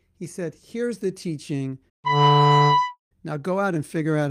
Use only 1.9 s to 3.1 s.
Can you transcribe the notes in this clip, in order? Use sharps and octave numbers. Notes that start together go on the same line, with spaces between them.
D3 B5